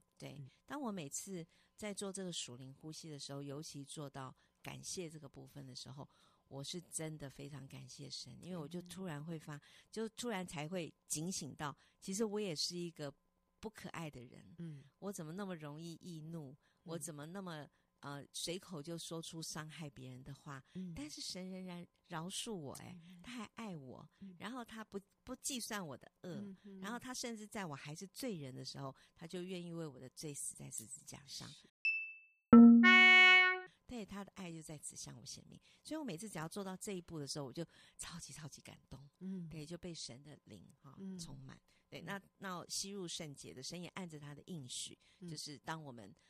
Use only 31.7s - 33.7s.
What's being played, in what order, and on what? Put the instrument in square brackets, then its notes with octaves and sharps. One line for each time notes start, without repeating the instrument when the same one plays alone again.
[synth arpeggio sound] E7
A#3
[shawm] F#4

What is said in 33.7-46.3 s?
对，他的爱就在此向我显明。所以我每次只要做到这一步的时候，我就超级超级感动，嗯，对，就被神的灵哈、充满，对，那那吸入圣洁的神也按着他的应许，嗯，就是当我们。